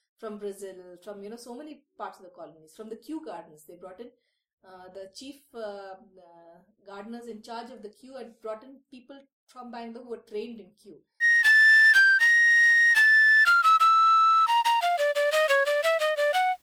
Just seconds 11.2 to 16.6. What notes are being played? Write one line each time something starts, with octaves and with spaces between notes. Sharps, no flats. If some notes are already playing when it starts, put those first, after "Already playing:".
Already playing: A#6
A6
G6
A#6
A6
F6
E6
E6
A#5
A#5
F5
D5
D5
D#5
C#5
D5
E5
D#5
D5
F#5